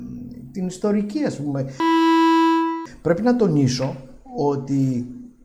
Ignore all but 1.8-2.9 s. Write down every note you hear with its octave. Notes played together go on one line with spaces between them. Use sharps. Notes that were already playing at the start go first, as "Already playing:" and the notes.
Already playing: E4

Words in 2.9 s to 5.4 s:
Πρέπει να τονίσω ότι